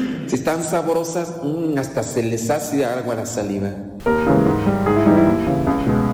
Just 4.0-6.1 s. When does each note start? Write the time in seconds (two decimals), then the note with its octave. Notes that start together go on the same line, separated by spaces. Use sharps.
4.06 D#2 A#4
4.27 C#3 E3 G#3
4.46 G#2
4.66 G3
4.86 G#2 G#4
4.96 E4
5.06 E3 G3 D#4
5.17 E4
5.27 D#2
5.46 C#3 E3
5.67 C#2
5.87 B2 G#3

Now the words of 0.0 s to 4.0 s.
Si están sabrosas, mmm, hasta se les hace agua la saliva.